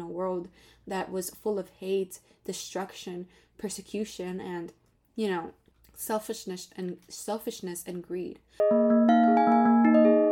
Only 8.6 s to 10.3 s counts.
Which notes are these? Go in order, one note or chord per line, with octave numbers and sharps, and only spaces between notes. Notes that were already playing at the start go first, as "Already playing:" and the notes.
Already playing: G#4 D#5
A#3
A#3
D#4 F5
G#4 F5
G#5
A#3 G#5
A#3
D#4
D#5
G#4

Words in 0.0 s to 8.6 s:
a world that was full of hate, destruction, persecution, and you know selfishness and selfishness and greed.